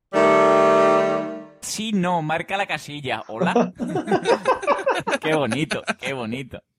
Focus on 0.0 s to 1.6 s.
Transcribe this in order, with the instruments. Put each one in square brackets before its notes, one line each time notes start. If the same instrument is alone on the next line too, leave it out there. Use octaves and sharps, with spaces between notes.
[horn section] D#3 G3 A3